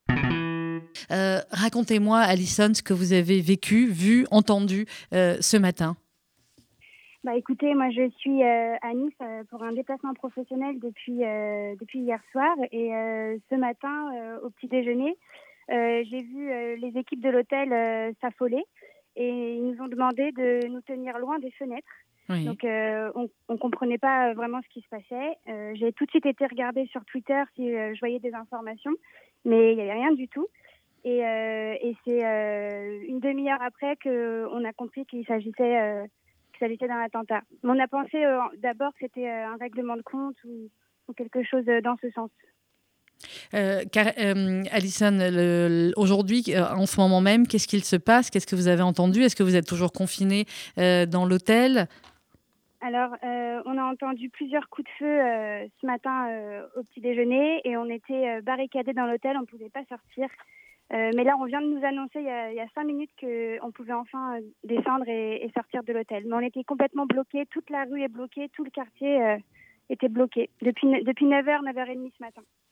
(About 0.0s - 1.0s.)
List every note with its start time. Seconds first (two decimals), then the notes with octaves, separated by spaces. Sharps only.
0.09 B2
0.16 C#3
0.23 B2
0.30 E3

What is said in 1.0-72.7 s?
Racontez-moi, Alison, ce que vous avez vécu, vu, entendu ce matin. Bah écoutez, moi je suis à Nice pour un déplacement professionnel depuis, depuis hier soir et ce matin, au petit déjeuner, j'ai vu les équipes de l'hôtel s'affoler et ils nous ont demandé de nous tenir loin des fenêtres. Donc euh, on, on comprenait pas vraiment ce qui se passait. Euh, j'ai tout de suite été regarder sur Twitter si euh, je voyais des informations, mais il n'y avait rien du tout. Et, et c'est une demi-heure après qu'on a compris qu'il s'agissait qu'il s'agissait d'un attentat. on a pensé d'abord que c'était un règlement de compte ou, ou quelque chose dans ce sens. Euh, euh, Alison, aujourd'hui, euh, en ce moment même, qu'est-ce qu'il se passe? Qu'est-ce que vous avez entendu? Est-ce que vous êtes toujours confiné dans l'hôtel? Alors, on a entendu plusieurs coups de feu ce matin au petit déjeuner et on était barricadés dans l'hôtel, on ne pouvait pas sortir. mais là, on vient de nous annoncer il y a, cinq minutes qu'on pouvait enfin descendre et, et, sortir de l'hôtel. Mais on était complètement bloqués, toute la rue est bloquée, tout le quartier était bloqué depuis, depuis 9h, 9h30 ce matin.